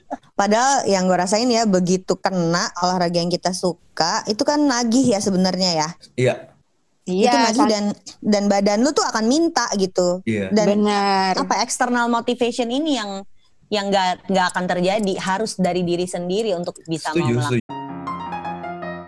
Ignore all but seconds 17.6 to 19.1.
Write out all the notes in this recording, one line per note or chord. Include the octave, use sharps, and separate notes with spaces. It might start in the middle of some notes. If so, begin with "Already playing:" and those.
C#3 A#5
F2
F2 C6
A#5
F2
G#5
F3 G#5
F3 F5
F2 D#5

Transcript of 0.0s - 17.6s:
Padahal yang gue rasain ya begitu kena olahraga yang kita suka itu kan nagih ya sebenarnya ya. Iya, itu nagih sa- dan dan badan lu tuh akan minta gitu. iya. Dan benar. apa external motivation ini yang yang nggak nggak akan terjadi harus dari diri sendiri untuk bisa Setuju, mau setuju.